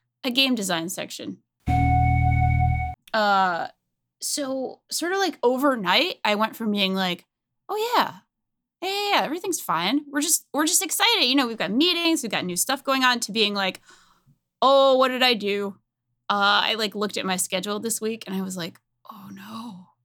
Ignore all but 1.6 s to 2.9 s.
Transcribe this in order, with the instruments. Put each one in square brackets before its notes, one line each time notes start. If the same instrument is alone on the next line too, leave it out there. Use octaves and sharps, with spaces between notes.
[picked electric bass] D#1 C#4 [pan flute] F#5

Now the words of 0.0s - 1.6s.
a game design section.